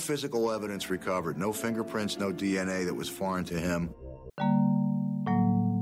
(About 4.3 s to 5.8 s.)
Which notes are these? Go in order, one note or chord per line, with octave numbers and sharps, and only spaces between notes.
D3 G3 A#3
A2 F#3 A#3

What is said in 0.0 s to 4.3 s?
physical evidence recovered, no fingerprints, no DNA that was foreign to him.